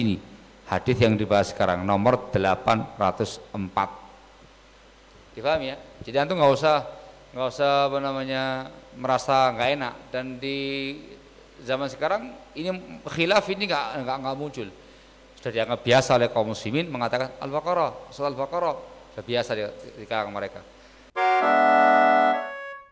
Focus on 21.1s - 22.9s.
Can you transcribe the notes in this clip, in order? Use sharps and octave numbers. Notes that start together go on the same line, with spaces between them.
F#4 A#4 C#5 C6 D6
G#3 B3 D4 E5
C#5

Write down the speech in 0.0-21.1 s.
ini. Hadis yang dibahas sekarang nomor 804 difahami ya? Jadi antum nggak usah nggak usah apa namanya merasa nggak enak. Dan di zaman sekarang ini khilaf ini nggak nggak nggak muncul. Sudah dianggap biasa oleh kaum muslimin mengatakan al-baqarah surat al-baqarah. Sudah biasa di, di kalangan mereka.